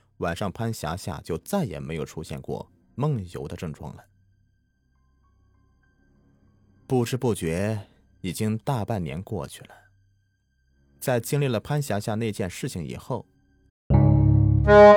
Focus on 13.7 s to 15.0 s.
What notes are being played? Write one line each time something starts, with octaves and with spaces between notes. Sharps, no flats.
C#2 G#2
G#3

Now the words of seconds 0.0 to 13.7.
晚上潘霞霞就再也没有出现过梦游的症状了。不知不觉，已经大半年过去了。在经历了潘霞霞那件事情以后，